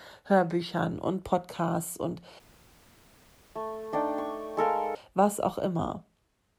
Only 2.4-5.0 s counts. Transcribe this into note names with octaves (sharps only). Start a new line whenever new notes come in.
A3
A3 D4 D#4 G5
C#6
G#3 A4 A#4 F5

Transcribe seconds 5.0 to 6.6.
was auch immer.